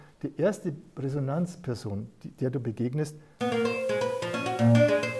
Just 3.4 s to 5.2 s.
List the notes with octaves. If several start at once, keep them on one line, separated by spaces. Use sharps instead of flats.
B3
A#3
C5
G#3
B4
F3
C#4
F#4
A#2
D4
G#3
C5